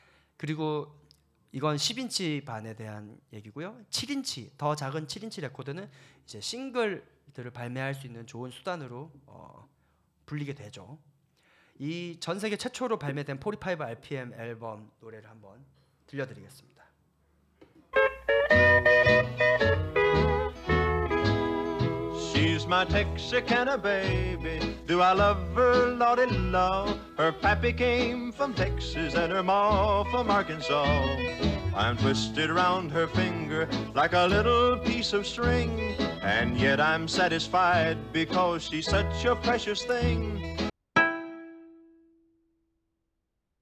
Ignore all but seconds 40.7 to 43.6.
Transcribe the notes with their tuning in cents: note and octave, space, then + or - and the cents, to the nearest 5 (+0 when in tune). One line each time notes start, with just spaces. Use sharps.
E4 +0 G5 +0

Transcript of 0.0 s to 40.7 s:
그리고 이건 10인치 반에 대한 얘기고요. 7인치 더 작은 7인치 레코드는 이제 싱글들을 발매할 수 있는 좋은 수단으로 어, 불리게 되죠. 이 전 세계 최초로 발매된 45 RPM 앨범 노래를 한번 들려드리겠습니다. She's my Texarkana baby. Do I love her? Lordy love. Her pappy came from Texas and her ma from Arkansas. I'm twisted around her finger like a little piece of string. And yet I'm satisfied because she's such a precious thing.